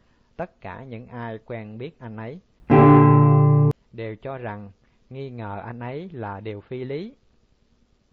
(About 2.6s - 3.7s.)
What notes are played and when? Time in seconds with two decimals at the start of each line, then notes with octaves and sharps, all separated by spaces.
2.70 A#2 D3 G4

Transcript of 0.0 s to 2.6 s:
Tất cả những ai quen biết anh ấy